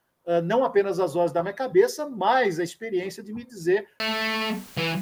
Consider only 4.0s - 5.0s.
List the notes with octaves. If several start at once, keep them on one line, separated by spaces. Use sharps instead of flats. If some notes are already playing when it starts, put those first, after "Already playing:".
Already playing: A3
E3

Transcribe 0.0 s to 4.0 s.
uh, não apenas as vozes da minha cabeça, mas a experiência de me dizer,